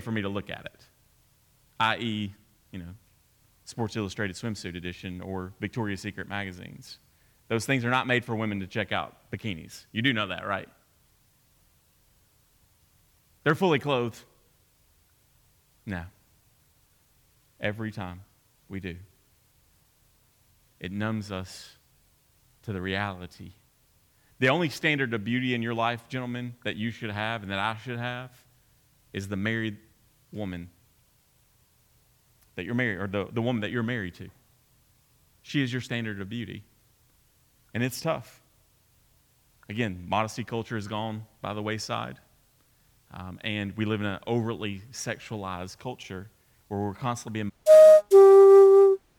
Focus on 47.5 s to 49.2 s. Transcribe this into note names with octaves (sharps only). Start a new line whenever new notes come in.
D#5
G4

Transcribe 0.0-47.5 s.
for me to look at it, i.e., you know, Sports Illustrated swimsuit edition or Victoria's Secret magazines. Those things are not made for women to check out bikinis. You do know that, right? They're fully clothed. No. Every time we do, it numbs us to the reality the only standard of beauty in your life, gentlemen, that you should have and that I should have is the married woman that you're married, or the, the woman that you're married to. She is your standard of beauty. And it's tough. Again, modesty culture has gone by the wayside. Um, and we live in an overly sexualized culture where we're constantly being